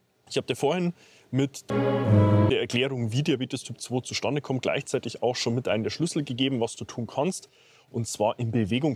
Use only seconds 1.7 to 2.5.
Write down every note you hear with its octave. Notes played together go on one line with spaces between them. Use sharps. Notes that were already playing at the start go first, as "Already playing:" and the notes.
Already playing: B2 G#3 C#4 G#4 B4
G#2 B2 F#3 A3 E4